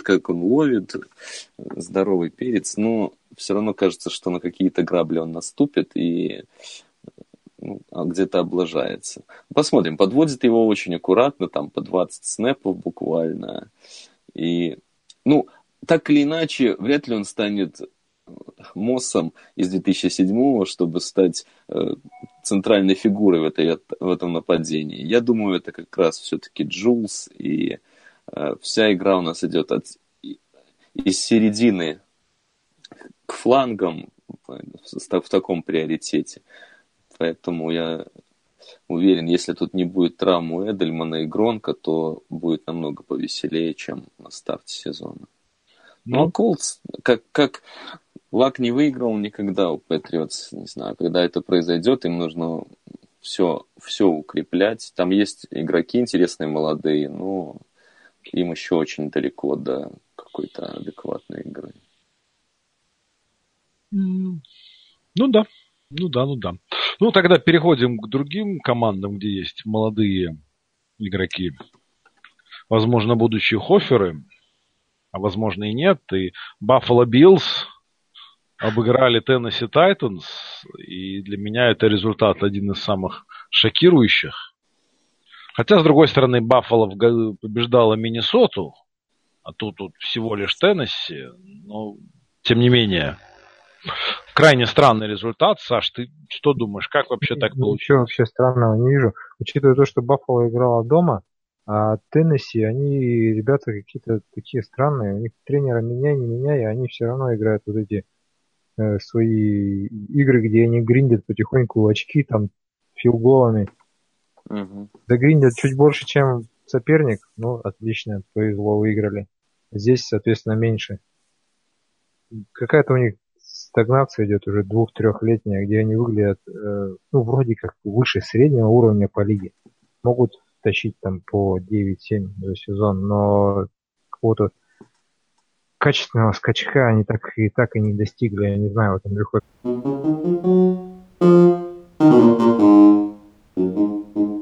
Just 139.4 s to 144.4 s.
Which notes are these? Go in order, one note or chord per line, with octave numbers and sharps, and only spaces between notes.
B2
C#3
D#3
F3
F#3
F3
D#3
B2
A#2
A#2
G#2
F#2
G#2
G#2